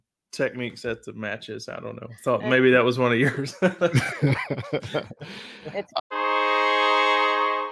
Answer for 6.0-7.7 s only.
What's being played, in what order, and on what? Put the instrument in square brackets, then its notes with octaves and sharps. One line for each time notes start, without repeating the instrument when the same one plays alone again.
[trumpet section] D#4 G#4 C5 A#5 C#6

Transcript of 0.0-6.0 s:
techniques at the matches. I don't know. Thought maybe that was one of yours. It's funny.